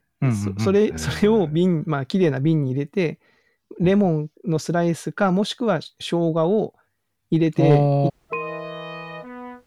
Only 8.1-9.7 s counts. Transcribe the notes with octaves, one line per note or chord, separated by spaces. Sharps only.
E3 A#4 D#5 C6 D#7
B3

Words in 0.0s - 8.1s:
うんうんうん。そそれ、それを瓶、まあ、綺麗な瓶に入れて、レモンのスライスか、もしくは生姜を入れて、おー。